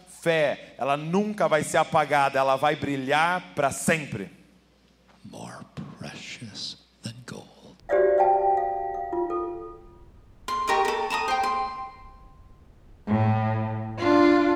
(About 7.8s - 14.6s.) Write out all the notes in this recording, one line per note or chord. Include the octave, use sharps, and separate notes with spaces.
F#4 G4 C5 D5 E5 F5
E5 F5 G5 A5
F5
F5
F4
A4
C6
G4 A#4 D#5 C#6
A4 A#4
A5 A#5 C6 D#6
C5 G5
C6
A2
D4 F4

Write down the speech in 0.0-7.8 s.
fé, ela nunca vai ser apagada, ela vai brilhar para sempre. More precious than gold.